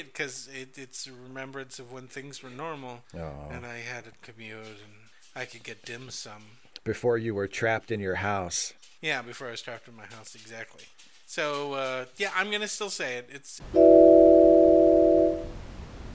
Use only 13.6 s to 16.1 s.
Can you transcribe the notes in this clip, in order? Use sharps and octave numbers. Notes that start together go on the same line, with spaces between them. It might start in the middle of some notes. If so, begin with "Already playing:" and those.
E4 F#4 B4 D5 E5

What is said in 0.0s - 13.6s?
it because it, it's a remembrance of when things were normal. Oh. And I had to commute and I could get dim sum. Before you were trapped in your house. Yeah, before I was trapped in my house, exactly. So uh, yeah, I'm gonna still say it. It's